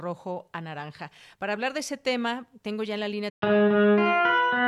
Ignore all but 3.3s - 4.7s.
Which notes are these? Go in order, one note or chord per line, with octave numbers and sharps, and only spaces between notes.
G#3
G#3
F4
B4
B3